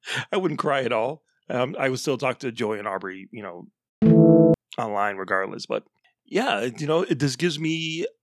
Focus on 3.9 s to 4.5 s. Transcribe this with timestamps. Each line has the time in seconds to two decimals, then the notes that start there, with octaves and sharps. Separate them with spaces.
4.02 A3
4.06 E3
4.09 D#3